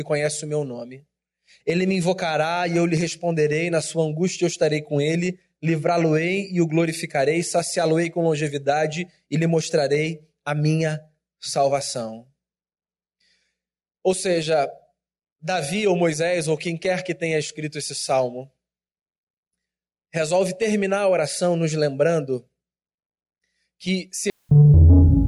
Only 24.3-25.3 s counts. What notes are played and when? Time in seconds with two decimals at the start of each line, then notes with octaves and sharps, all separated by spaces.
24.51 D3
24.73 E2
24.89 C#4
25.01 A1
25.13 A1